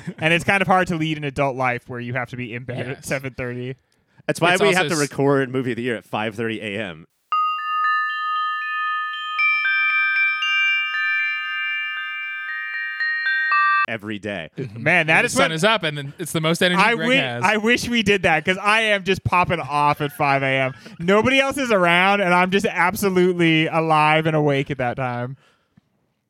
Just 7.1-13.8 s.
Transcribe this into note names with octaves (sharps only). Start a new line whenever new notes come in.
D#6
A6
A6
G7
G7
D#7
G7
G7
D7
G6
D7
D7
F7
F7
A6
C7
A6
A6
G6
D7
A#6
A#6
A#6
G6
D6